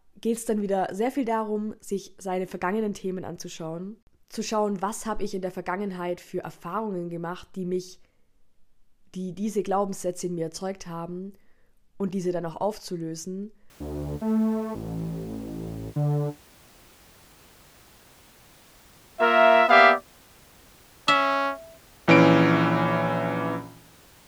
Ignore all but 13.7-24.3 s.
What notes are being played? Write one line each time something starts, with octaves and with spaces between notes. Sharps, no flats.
D2
A3
A1
D3
A#3 F4 A#4 E5
A#3 B3 G4 D5 E5 F5
C#4 E5
A#1 E3 C#4 D7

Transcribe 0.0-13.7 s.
geht es dann wieder sehr viel darum, sich seine vergangenen Themen anzuschauen, zu schauen, was habe ich in der Vergangenheit für Erfahrungen gemacht, die mich, die diese Glaubenssätze in mir erzeugt haben und diese dann auch aufzulösen